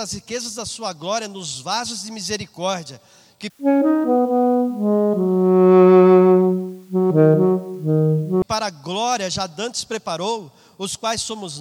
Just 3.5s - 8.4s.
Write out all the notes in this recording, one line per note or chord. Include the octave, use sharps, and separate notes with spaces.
C#4
D#4
B3
B3
G#3
F#3
F#3
D#3
F#3
D#3
F#3